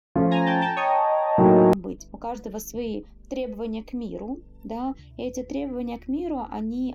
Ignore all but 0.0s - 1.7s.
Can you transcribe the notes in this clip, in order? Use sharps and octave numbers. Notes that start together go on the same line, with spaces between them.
F3 A3 C#4 F4
G#5 A#5
G5 A5
G5 A5
C#5 D#5
A2 F#3 A#3 D#4 F#4